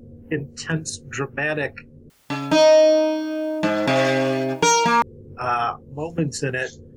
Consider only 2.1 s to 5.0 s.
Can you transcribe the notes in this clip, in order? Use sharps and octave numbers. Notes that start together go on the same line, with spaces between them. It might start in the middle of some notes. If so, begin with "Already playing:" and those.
C#3
D#4
G#2
C3
A#4
A#3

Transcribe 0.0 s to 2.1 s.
intense, dramatic